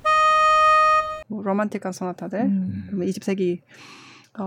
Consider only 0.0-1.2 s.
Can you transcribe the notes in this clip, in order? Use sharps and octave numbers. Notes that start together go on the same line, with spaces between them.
D#5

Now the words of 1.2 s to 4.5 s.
뭐 로만틱한 소나타들, 음. 그리고 20세기 어